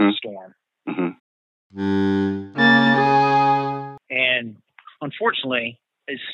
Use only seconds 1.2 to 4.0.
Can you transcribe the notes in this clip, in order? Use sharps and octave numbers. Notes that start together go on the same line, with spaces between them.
G2
C#3 A#3 A6
G#4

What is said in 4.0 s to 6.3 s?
and unfortunately, as